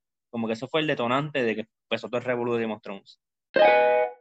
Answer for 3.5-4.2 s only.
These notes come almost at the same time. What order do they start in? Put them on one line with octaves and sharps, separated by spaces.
C5 D#5 G#5 F#5 B4